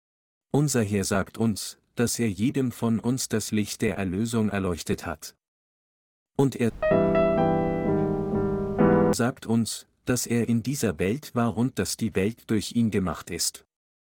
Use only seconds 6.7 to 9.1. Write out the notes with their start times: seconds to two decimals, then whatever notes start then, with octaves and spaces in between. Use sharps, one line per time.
6.82 D#5
6.91 G2 E3 G3 B3 E5
7.15 E5
7.38 G2 E3 G3 B3 G5
7.84 G#2 D#3 G3
8.32 G#2 D#3 G3
8.79 G#2 E3 G3 B3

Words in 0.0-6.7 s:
Unser Herr sagt uns, dass er jedem von uns das Licht der Erlösung erleuchtet hat. Und er